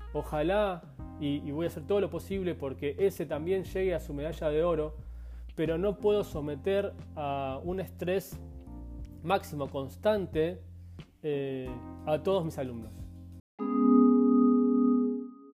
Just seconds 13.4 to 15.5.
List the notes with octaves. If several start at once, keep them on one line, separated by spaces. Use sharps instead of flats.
G#3 B3 C#4 G#4 D#6